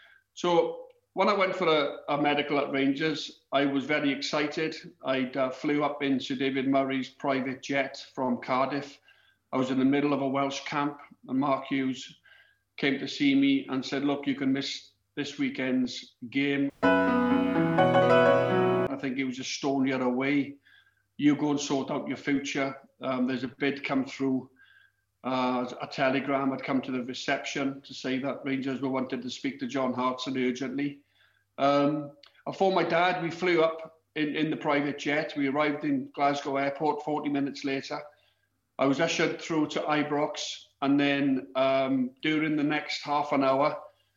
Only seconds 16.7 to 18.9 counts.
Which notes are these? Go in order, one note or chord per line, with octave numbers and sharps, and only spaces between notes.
F#2 B4 E5
B3
F#2
E3
B2 C#5 F#5
C#5 F#5
B3
B4 E5
B2 C#5
F#3